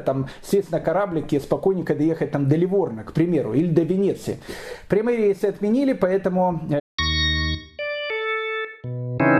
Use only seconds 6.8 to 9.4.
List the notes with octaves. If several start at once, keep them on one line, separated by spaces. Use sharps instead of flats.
D#2 C#6 A#6
D5
A4
B2
C#3 E3 C4 C#4 D#4 E4